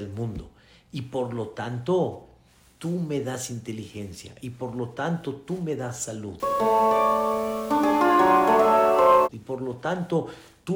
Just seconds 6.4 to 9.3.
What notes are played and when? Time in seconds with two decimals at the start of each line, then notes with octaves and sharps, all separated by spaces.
6.43 C#5
6.60 A3
6.91 D5
7.70 D4
7.83 G#4
8.01 F4
8.19 F#3
8.47 A3
8.59 E5
8.98 C5